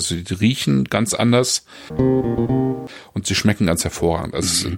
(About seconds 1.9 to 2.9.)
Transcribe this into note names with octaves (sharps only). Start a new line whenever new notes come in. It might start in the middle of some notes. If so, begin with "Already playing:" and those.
Already playing: D#2 D#3 A#3
C3
A#2
A#2
C3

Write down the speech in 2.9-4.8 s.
und sie schmecken ganz hervorragend. Also Mhm.